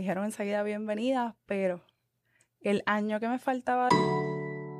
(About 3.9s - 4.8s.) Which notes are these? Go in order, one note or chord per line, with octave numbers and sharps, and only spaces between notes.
D3 F#3 A3 B5